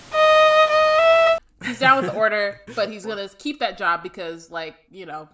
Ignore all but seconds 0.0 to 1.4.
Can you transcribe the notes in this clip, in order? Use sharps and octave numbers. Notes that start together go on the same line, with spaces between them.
D#5
D#5
E5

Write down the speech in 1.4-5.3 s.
He's down with the order, but he's gonna keep that job because like you know